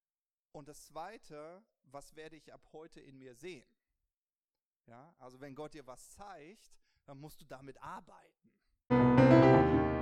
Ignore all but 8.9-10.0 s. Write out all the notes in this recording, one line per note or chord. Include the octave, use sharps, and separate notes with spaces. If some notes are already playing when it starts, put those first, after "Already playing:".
Already playing: C2 B3
B2
C2 C4
E4
B2
G4
D#2
D#3